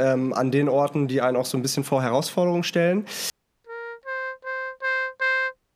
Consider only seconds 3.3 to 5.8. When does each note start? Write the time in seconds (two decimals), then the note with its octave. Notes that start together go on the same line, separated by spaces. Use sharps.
3.67 A#4
4.05 C5
4.44 C5
4.82 C5
5.21 C5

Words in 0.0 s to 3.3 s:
ähm, an den Orten, die einen auch so ein bisschen vor Herausforderungen stellen.